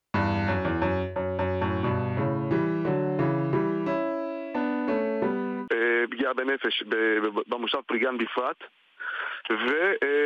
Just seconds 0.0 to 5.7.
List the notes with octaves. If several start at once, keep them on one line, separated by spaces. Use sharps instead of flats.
E2 G2
F#2
E2
F#2
F#2
F#2
F#2 A2
G2 B2
A2 C#3
E3 G3
D3 F#3
C#3 E3
E3 G3
C#4 E4
B3 D4
A3 C#4
G3 B3